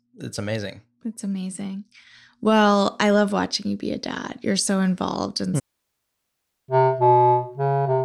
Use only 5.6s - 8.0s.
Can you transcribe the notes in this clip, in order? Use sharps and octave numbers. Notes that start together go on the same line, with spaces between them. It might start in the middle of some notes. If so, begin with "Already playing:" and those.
C3
B2
C#3
C3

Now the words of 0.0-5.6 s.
it's amazing. It's amazing. Well, I love watching you be a dad. You're so involved and Hmm.